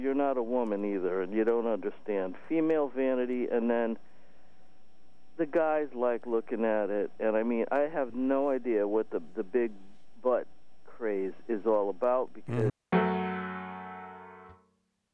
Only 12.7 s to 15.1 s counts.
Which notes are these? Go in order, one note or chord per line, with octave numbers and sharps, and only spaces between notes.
F#2 F#3 A3 F#4